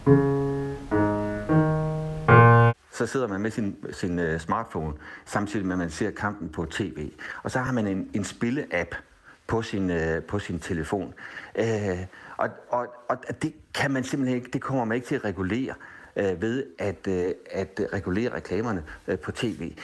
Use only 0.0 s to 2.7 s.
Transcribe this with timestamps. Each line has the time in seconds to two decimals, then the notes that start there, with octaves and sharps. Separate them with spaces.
0.06 C#3
0.91 G#2
1.49 D#3
2.28 A#2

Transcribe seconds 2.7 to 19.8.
så sidder man med sin, sin uh, smartphone, samtidig med, at man ser kampen på tv. Og så har man en, en spille-app på sin, uh, på sin telefon. Uh, og, og, og det kan man simpelthen ikke, det kommer man ikke til at regulere øh, ved at, øh, at regulere reklamerne øh, på tv.